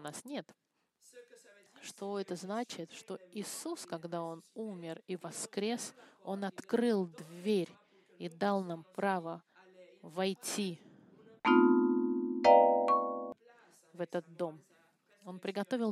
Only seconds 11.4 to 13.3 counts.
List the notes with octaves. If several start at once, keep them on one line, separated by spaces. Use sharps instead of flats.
A3 B3 C4 D#4 F4
B4 D5 D#5 F5 G5 A#5
C#6